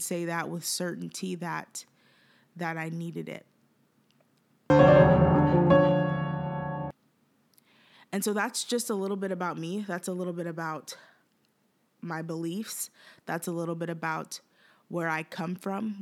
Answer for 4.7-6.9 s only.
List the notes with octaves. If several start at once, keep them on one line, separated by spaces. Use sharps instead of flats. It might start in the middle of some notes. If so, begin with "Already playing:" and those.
Already playing: D2 D3 C5
F1 C#5
D5
E1 C#5
D#2
D3
F3
D3 C#5